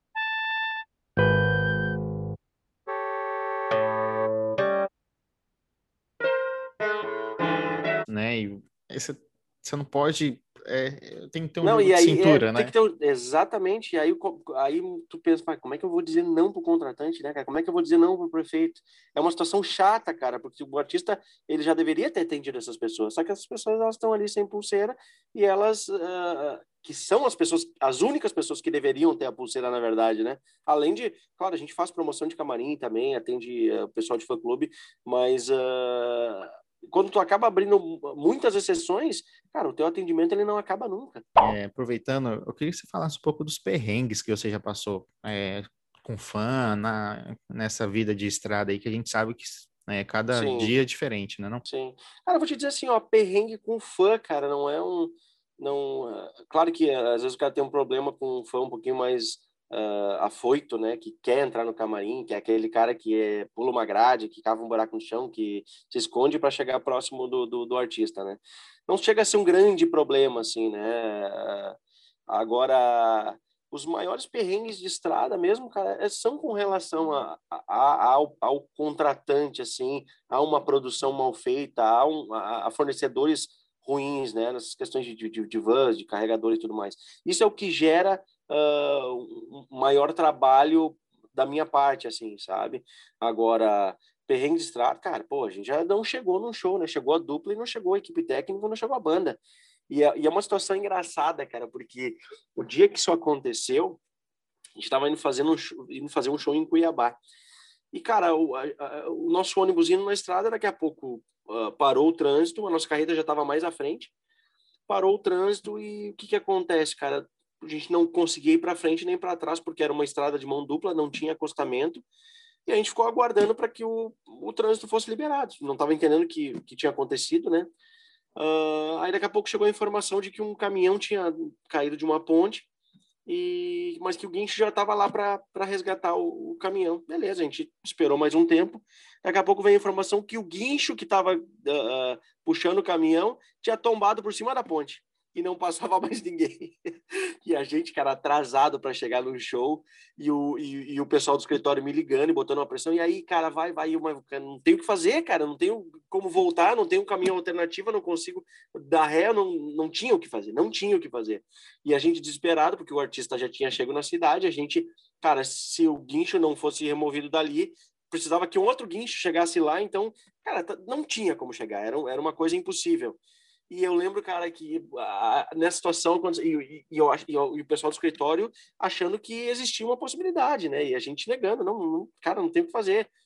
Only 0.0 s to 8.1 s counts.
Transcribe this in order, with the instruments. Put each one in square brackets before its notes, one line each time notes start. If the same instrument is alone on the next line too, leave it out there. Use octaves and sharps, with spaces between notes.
[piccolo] A5
[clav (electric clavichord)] G#1 B4 [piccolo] G6
[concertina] G4 A4 C#5
[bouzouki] A2
[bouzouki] G3 [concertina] C#4 D#5 G#5
[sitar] A#4 C5
G#3 A3
A2
G2 D3 E3
D#2 F#3 E5